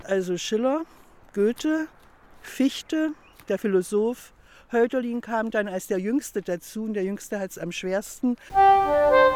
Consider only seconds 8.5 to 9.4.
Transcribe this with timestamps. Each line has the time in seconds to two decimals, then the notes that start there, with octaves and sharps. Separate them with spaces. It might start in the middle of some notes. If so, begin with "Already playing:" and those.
8.54 G4
8.85 D4
9.11 C5